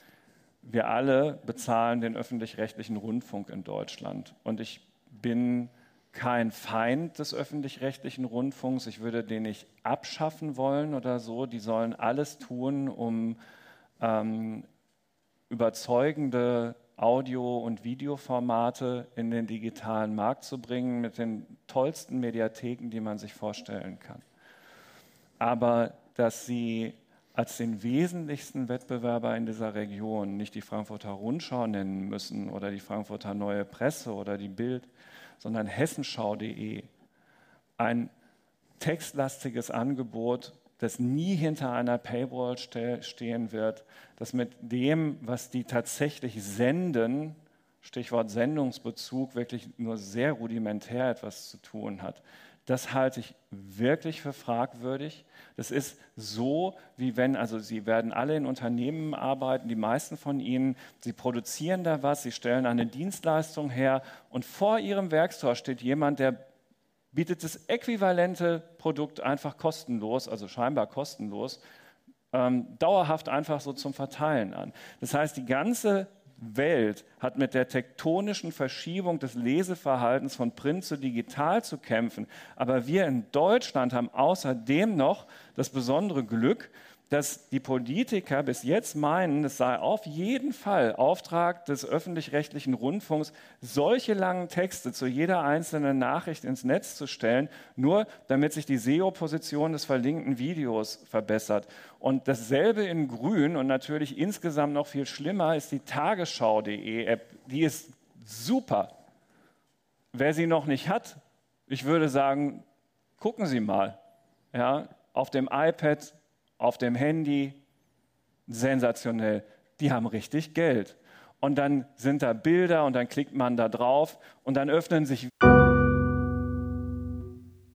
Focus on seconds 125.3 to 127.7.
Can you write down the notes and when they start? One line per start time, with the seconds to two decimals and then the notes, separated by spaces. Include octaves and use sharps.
125.41 C#2 F#2 B3 F#4 D6 F#6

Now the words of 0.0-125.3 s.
Wir alle bezahlen den öffentlich-rechtlichen Rundfunk in Deutschland. Und ich bin kein Feind des öffentlich-rechtlichen Rundfunks. Ich würde den nicht abschaffen wollen oder so. Die sollen alles tun, um ähm, überzeugende Audio- und Videoformate in den digitalen Markt zu bringen mit den tollsten Mediatheken, die man sich vorstellen kann. Aber dass sie als den wesentlichsten Wettbewerber in dieser Region nicht die Frankfurter Rundschau nennen müssen oder die Frankfurter Neue Presse oder die Bild, sondern hessenschau.de. Ein textlastiges Angebot, das nie hinter einer Paywall stehen wird, das mit dem, was die tatsächlich senden, Stichwort Sendungsbezug, wirklich nur sehr rudimentär etwas zu tun hat. Das halte ich wirklich für fragwürdig. Das ist so, wie wenn, also Sie werden alle in Unternehmen arbeiten, die meisten von Ihnen, Sie produzieren da was, Sie stellen eine Dienstleistung her und vor Ihrem Werkstor steht jemand, der bietet das äquivalente Produkt einfach kostenlos, also scheinbar kostenlos, ähm, dauerhaft einfach so zum Verteilen an. Das heißt, die ganze Welt hat mit der tektonischen Verschiebung des Leseverhaltens von Print zu digital zu kämpfen. Aber wir in Deutschland haben außerdem noch das besondere Glück, dass die Politiker bis jetzt meinen, es sei auf jeden Fall Auftrag des öffentlich-rechtlichen Rundfunks, solche langen Texte zu jeder einzelnen Nachricht ins Netz zu stellen, nur damit sich die SEO-Position des verlinkten Videos verbessert. Und dasselbe in Grün und natürlich insgesamt noch viel schlimmer ist die Tagesschau.de App. Die ist super. Wer sie noch nicht hat, ich würde sagen, gucken Sie mal. Ja, auf dem iPad auf dem Handy, sensationell. Die haben richtig Geld. Und dann sind da Bilder und dann klickt man da drauf und dann öffnen sich